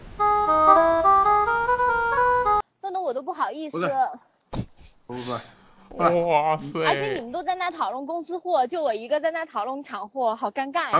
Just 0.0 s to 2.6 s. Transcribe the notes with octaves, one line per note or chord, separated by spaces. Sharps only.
G#4
D#4
G4
E4
G4
G#4
A#4
B4
B4
A#4
C#5
B4
G#4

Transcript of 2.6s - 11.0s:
弄得我都不好意思。不不不，哇塞！而且你们都在那讨论公司货，就我一个在那讨论厂货，好尴尬呀！